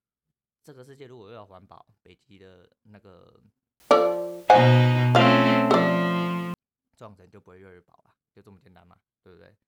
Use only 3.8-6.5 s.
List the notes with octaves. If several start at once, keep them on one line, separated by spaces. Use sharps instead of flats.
F3 A4 D5
B2 D#4 C5 F#5 G#5
F3 A3 C4 C#4 F5
F3 A4 D5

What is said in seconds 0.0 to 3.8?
这个世界如果又要环保，北极的那个